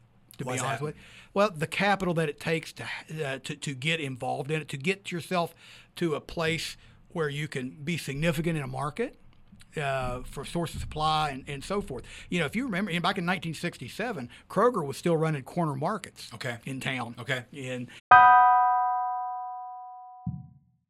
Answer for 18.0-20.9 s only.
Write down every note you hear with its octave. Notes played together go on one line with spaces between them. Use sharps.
F#5 B5 D#6 G6